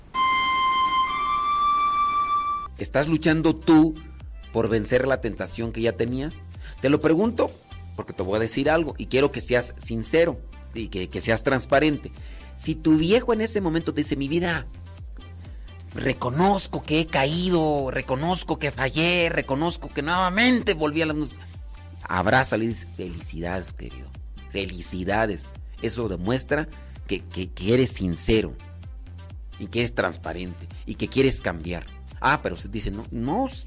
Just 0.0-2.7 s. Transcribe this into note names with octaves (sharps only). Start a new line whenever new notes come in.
C6
D6